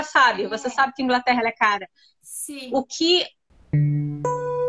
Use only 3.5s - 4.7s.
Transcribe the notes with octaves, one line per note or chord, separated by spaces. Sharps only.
D3
B4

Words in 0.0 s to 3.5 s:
sabe, você é. sabe que Inglaterra é cara. Sim. O que